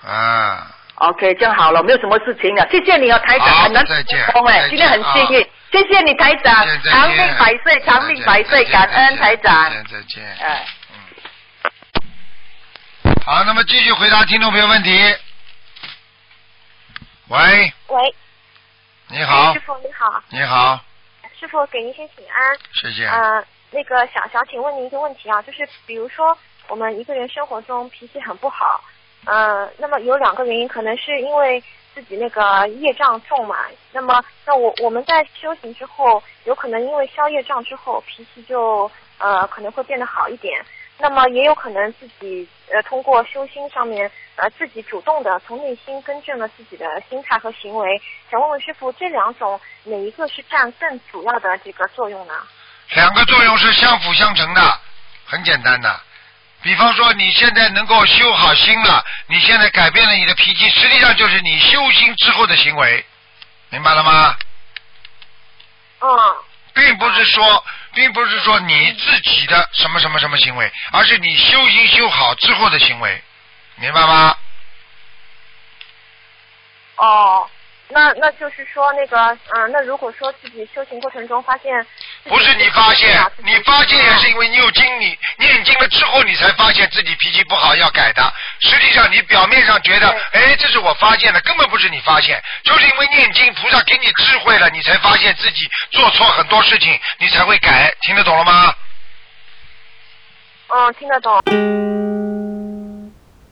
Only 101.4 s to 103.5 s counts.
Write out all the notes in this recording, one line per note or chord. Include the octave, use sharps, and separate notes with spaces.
G#3 G4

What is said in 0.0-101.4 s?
啊，OK，这样好了，没有什么事情了。谢谢你哦，台长，很难再见通哎今天很幸运，谢谢你台长长命百岁，长命百岁，感恩台长再。见再见。哎。好，那么继续回答听众朋友问题。喂，喂，你好师，傅你好，你好，师傅给您先请安。谢谢。呃，那个想想请问您一个问题啊，就是比如说我们一个人生活中脾气很不好，呃，那么有两个原因，可能是因为自己那个业障重嘛。那么，那我我们在修行之后，有可能因为消业障之后，脾气就呃可能会变得好一点。那么也有可能自己呃通过修心上面呃自己主动的从内心更正了自己的心态和行为。想问问师傅，这两种哪一个是占更主要的这个作用呢？两个作用是相辅相成的，很简单的。比方说，你现在能够修好心了，你现在改变了你的脾气，实际上就是你修心之后的行为，明白了吗？嗯，并不是说，并不是说你自己的什么什么什么行为，而是你修行修好之后的行为，明白吗？哦，那那就是说那个，嗯、那如果说自己修行过程中发现不是你发现你发现也是因为你有经，你念经了之后，你才发现自己脾气不好要改的。实际上，你表面上觉得，哎，这是我发现的，根本不是你发现，就是因为念经，菩萨给你智慧了，你才发现自己做错很多事情，你才会改。听得懂了吗？嗯，听得懂。